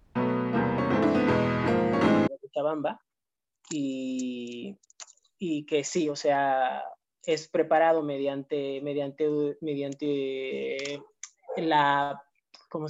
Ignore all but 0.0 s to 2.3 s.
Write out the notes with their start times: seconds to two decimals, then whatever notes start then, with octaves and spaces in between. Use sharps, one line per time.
0.15 B2 F#3 A3 B3
0.53 E2 C3 E3 G3 A#3
0.78 C#4
0.90 G#2 E3 A3 C4
1.02 D4 E4
1.15 B3
1.27 E2 B2 G#3
1.64 G#2 F3 A#3
1.93 C#4
2.01 A2 E3 G#3 C4 D4